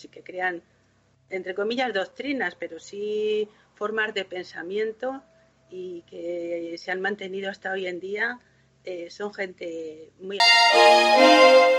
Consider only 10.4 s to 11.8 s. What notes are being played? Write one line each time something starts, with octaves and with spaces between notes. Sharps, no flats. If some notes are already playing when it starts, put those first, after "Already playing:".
Already playing: F5 A#5
A#3 F4 G#4 D#5 G#5
C4 D#4 G#4 C5 F5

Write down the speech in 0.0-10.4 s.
y que crean, entre comillas, doctrinas, pero sí formas de pensamiento y que se han mantenido hasta hoy en día. Eh, son gente muy